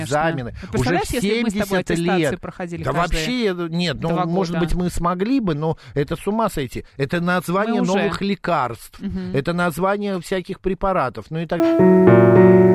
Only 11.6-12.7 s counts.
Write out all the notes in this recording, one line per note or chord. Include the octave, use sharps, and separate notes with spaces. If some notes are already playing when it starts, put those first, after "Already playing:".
Already playing: E4
F#3
A#2
F#3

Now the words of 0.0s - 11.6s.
экзамены. Вот Уже тобой 70 аттестации лет. проходили да вообще, нет, ну, может быть, мы смогли бы, но это с ума сойти. Это название Мы уже. новых лекарств. Это название всяких препаратов, ну и так